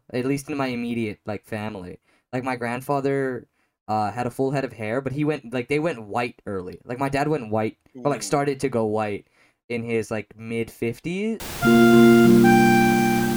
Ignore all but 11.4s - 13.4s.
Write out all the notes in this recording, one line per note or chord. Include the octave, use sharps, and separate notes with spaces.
C3 A#3 F4 F5
C3 A#3 F4
C3 G3 A#3 D4 F4
G5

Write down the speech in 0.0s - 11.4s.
At least in my immediate like family. Like my grandfather uh had a full head of hair, but he went like they went white early. Like my dad went white or like started to go white in his like mid 50s.